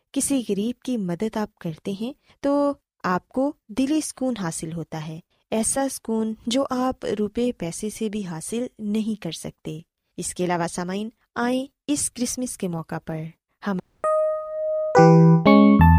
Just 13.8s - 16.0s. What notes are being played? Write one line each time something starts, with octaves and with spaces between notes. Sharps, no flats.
D#5
E3 G4 B4
G#3 C#4 C#6
E2 A5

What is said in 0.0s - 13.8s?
کسی غریب کی مدد آپ کرتے ہیں تو آپ کو دلی سکون حاصل ہوتا ہے۔ ایسا سکون جو آپ روپے پیسے سے بھی حاصل نہیں کر سکتے۔ اس کے علاوہ سامعین آئیں اس کرسمس کے موقع پر۔ ہم